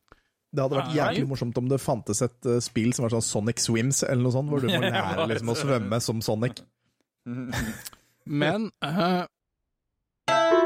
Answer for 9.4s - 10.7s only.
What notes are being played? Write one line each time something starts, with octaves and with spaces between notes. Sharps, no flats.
E4 A5 G6
F4 F#4 A4